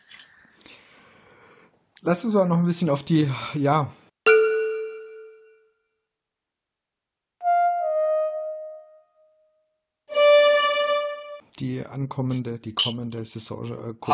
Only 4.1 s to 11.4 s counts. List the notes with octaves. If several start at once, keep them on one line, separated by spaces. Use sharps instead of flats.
A4 F6 F#6 D7
F5
D#5
D5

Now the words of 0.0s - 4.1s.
Lass uns auch noch ein bisschen auf die, ja,